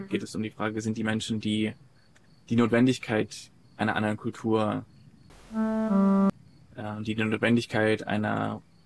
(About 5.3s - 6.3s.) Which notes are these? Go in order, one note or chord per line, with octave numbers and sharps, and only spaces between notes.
A3
G3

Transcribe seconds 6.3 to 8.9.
äh, die die Notwendigkeit einer